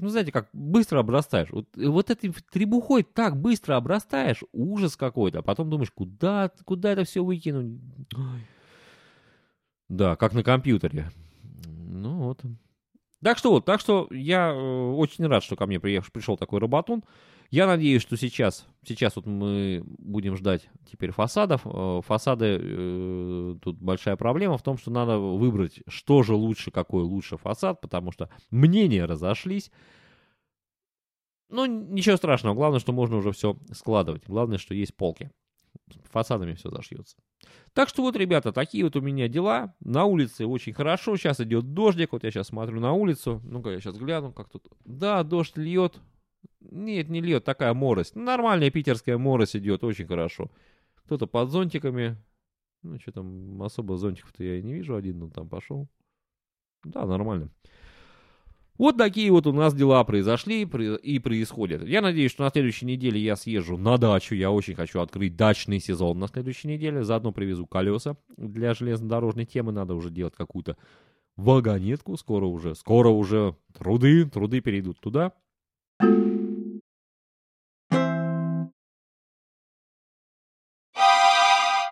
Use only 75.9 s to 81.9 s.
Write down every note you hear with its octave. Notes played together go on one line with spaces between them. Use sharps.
G#3 A3 B3 F4 F#4 A4
E3 C4 C5 E5
F5 G5 B5 D6 D#6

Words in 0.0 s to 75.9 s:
Ну, знаете, как быстро обрастаешь. Вот, вот этой требухой так быстро обрастаешь, ужас какой-то. А потом думаешь, куда, куда это все выкинуть? Да, как на компьютере. Ну вот. Так что вот, так что я э, очень рад, что ко мне приехал, пришел такой роботун. Я надеюсь, что сейчас, сейчас вот мы будем ждать теперь фасадов. Э, фасады, э, тут большая проблема в том, что надо выбрать, что же лучше, какой лучше фасад, потому что мнения разошлись. Ну, ничего страшного, главное, что можно уже все складывать. Главное, что есть полки фасадами все зашьется. Так что вот, ребята, такие вот у меня дела. На улице очень хорошо. Сейчас идет дождик. Вот я сейчас смотрю на улицу. Ну-ка, я сейчас гляну, как тут. Да, дождь льет. Нет, не льет, такая морось. Нормальная питерская морось идет, очень хорошо. Кто-то под зонтиками. Ну, что там, особо зонтиков-то я и не вижу. Один, ну, там пошел. Да, нормально. Вот такие вот у нас дела произошли и происходят. Я надеюсь, что на следующей неделе я съезжу на дачу. Я очень хочу открыть дачный сезон на следующей неделе. Заодно привезу колеса для железнодорожной темы. Надо уже делать какую-то вагонетку. Скоро уже, скоро уже труды, труды перейдут туда.